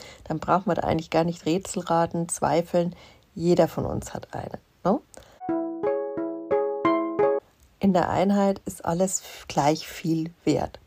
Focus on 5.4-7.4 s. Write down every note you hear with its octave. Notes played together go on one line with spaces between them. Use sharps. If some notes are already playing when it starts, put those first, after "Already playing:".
Already playing: F#5
E4
G#4 C#5
E4
G#4 C#5
E4 C6
G#4 C#5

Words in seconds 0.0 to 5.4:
Dann braucht man da eigentlich gar nicht Rätselraten, zweifeln. Jeder von uns hat einen. Ne?